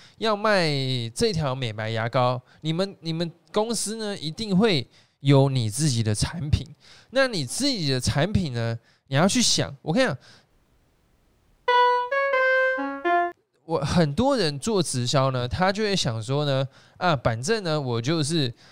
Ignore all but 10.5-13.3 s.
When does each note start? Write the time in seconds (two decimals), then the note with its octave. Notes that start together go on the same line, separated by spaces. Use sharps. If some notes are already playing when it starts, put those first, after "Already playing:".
11.68 B4
12.12 C#5
12.33 C5
12.78 C#4
13.05 F4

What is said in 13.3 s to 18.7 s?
我很多人做直销呢，他就会想说呢，啊，反正呢，我就是